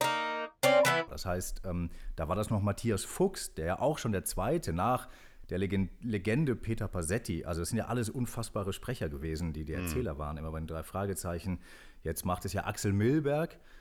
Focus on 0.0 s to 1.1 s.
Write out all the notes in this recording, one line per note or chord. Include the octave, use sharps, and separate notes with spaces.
A#3 D#4
C4 C#4 D5
E3 B3 E4